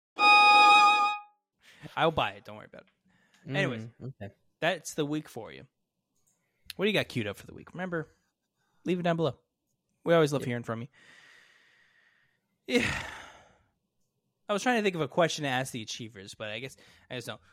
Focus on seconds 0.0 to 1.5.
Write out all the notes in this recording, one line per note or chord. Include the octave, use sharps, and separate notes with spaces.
G#5 D#6